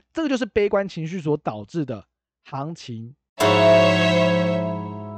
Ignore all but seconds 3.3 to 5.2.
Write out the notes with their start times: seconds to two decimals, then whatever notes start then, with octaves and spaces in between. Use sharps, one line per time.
3.40 G#2 F3 E4 F#4 C5 C#5 E5 F5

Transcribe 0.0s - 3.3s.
这个就是悲观情绪所导致的行情